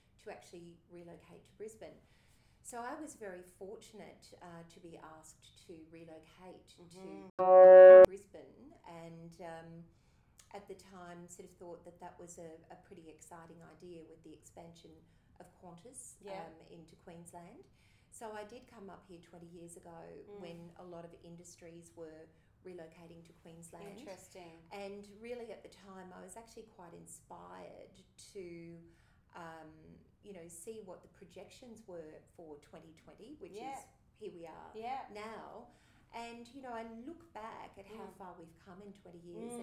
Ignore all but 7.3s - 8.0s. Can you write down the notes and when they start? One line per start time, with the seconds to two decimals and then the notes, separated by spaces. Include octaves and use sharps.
7.39 F#3
7.64 F#3
7.89 A3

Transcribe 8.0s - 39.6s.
Brisbane, and um, at the time, sort of thought that that was a, a pretty exciting idea with the expansion of Qantas Yeah. um, into Queensland. So I did come up here 20 years ago Mm. when a lot of industries were relocating to Queensland. Interesting. And really, at the time, I was actually quite inspired to, um, you know, see what the projections were for 2020, which Yeah. is here we are Yeah. now. And, you know, I look back at how Mm. far we've come in 20 years Mm.